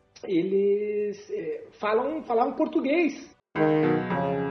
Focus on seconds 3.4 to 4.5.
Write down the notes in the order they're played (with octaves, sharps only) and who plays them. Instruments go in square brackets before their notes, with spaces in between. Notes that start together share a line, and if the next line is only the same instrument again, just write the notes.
[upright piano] C#2 [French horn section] D#3
[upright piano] B2 F#3
[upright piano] F2 [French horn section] C#3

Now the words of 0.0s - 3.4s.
eles é, falam falavam português.